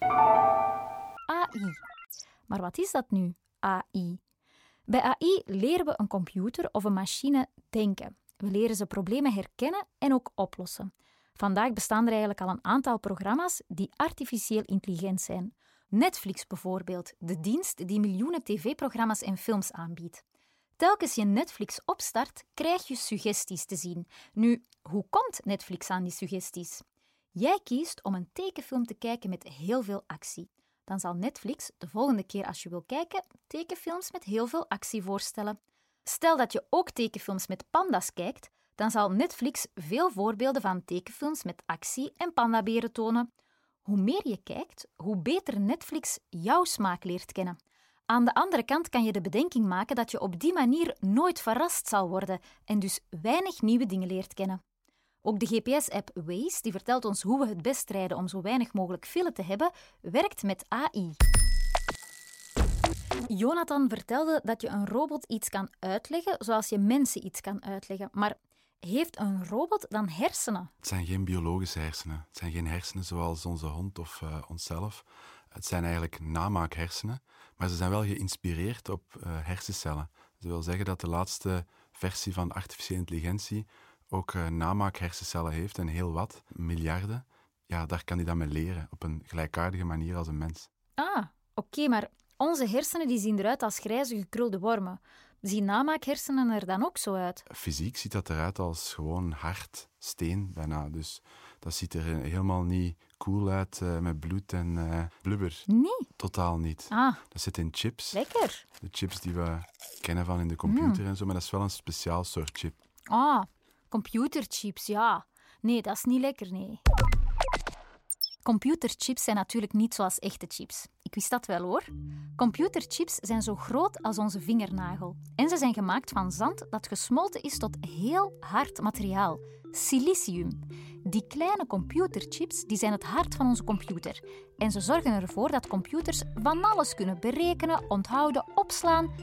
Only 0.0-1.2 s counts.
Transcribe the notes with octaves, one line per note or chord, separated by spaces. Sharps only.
F#5
D6
A5
E5
G5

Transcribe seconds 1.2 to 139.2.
AI. Maar wat is dat nu, AI? Bij AI leren we een computer of een machine denken. We leren ze problemen herkennen en ook oplossen. Vandaag bestaan er eigenlijk al een aantal programma's die artificieel intelligent zijn. Netflix bijvoorbeeld, de dienst die miljoenen tv-programma's en films aanbiedt. Telkens je Netflix opstart, krijg je suggesties te zien. Nu, hoe komt Netflix aan die suggesties? Jij kiest om een tekenfilm te kijken met heel veel actie. Dan zal Netflix de volgende keer als je wil kijken tekenfilms met heel veel actie voorstellen. Stel dat je ook tekenfilms met panda's kijkt, dan zal Netflix veel voorbeelden van tekenfilms met actie en pandaberen tonen. Hoe meer je kijkt, hoe beter Netflix jouw smaak leert kennen. Aan de andere kant kan je de bedenking maken dat je op die manier nooit verrast zal worden en dus weinig nieuwe dingen leert kennen. Ook de GPS-app Waze, die vertelt ons hoe we het best rijden om zo weinig mogelijk file te hebben, werkt met AI. Jonathan vertelde dat je een robot iets kan uitleggen zoals je mensen iets kan uitleggen. Maar heeft een robot dan hersenen? Het zijn geen biologische hersenen. Het zijn geen hersenen zoals onze hond of eh, onszelf. Het zijn eigenlijk namaakhersenen, maar ze zijn wel geïnspireerd op eh, hersencellen. Dat wil zeggen dat de laatste versie van artificiële intelligentie ook uh, namaakhersencellen heeft en heel wat, miljarden. Ja, daar kan hij dan mee leren op een gelijkaardige manier als een mens. Ah, oké, maar onze hersenen die zien eruit als grijze gekrulde wormen. Zien namaakhersenen er dan ook zo uit? Fysiek ziet dat eruit als gewoon hard steen bijna. Dus dat ziet er helemaal niet cool uit uh, met bloed en uh, blubber. Nee. Totaal niet. Ah. Dat zit in chips. Lekker. De chips die we kennen van in de computer mm. en zo, maar dat is wel een speciaal soort chip. Ah, computerchips, ja. Nee, dat is niet lekker, nee. Computerchips zijn natuurlijk niet zoals echte chips. Ik wist dat wel hoor. Computerchips zijn zo groot als onze vingernagel. En ze zijn gemaakt van zand dat gesmolten is tot heel hard materiaal, silicium. Die kleine computerchips die zijn het hart van onze computer. En ze zorgen ervoor dat computers van alles kunnen berekenen, onthouden, opslaan